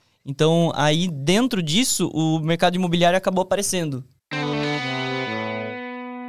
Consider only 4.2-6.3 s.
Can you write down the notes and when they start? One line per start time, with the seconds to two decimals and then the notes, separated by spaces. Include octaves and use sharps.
4.32 D3 C4
4.43 B3
4.53 A3
4.63 B3
4.79 C3
5.27 A2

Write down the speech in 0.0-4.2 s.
Então, aí dentro disso, o mercado imobiliário acabou aparecendo.